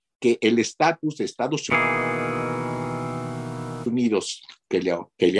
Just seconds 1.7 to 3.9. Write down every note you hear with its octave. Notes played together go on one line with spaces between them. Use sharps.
B2 D#3 E3 A#3 G#4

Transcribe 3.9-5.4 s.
Unidos, que le, que le